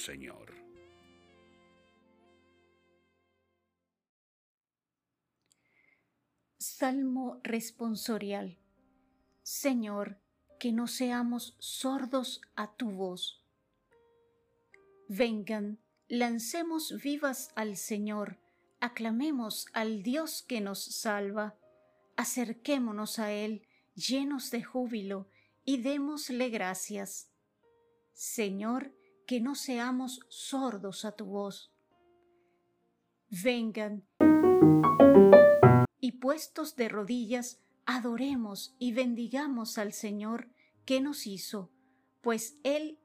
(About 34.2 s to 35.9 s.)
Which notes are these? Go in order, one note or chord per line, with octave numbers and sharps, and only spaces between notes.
D#4
F#4
D#3
C#6
C#4
G3
D5
B2